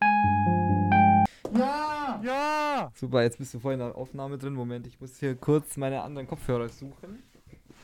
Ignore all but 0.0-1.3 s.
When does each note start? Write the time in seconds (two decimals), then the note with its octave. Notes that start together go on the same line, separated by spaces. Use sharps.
0.01 G#3 G#5
0.24 G2
0.46 F3
0.69 G2
0.91 G#3 G5